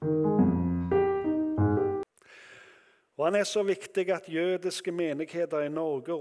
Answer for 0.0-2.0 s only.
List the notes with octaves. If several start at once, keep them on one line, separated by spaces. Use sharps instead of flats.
D#3
G#3
F2
G4
D#4
G#2
G4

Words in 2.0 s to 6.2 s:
Og Han er så viktig at jødiske menigheter i Norge og